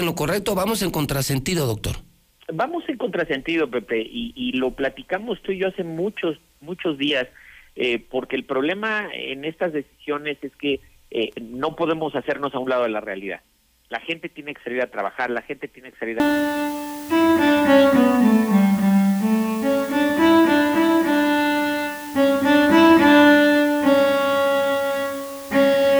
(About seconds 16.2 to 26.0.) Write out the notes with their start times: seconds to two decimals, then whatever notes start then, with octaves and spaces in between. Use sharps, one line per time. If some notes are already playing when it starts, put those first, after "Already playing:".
Already playing: D4
17.10 E4
17.38 D4
17.67 C#4
17.95 B3
18.22 A3
18.50 G3
18.78 G3
19.21 A3
19.63 C#4
19.91 D4
20.18 E4
20.46 D4
20.75 E4
21.03 D4
22.16 C#4
22.44 D4
22.71 E4
22.99 D4
23.84 C#4
25.52 C#4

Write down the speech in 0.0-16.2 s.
en lo correcto o vamos en contrasentido, doctor? Vamos en contrasentido, Pepe, y, y lo platicamos tú y yo hace muchos, muchos días, eh, porque el problema en estas decisiones es que eh, no podemos hacernos a un lado de la realidad. La gente tiene que salir a trabajar, la gente tiene que salir